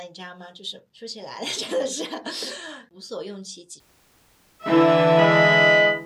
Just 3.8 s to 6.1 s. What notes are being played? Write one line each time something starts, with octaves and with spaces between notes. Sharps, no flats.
D3 E3 E5
G#3 D#5 B5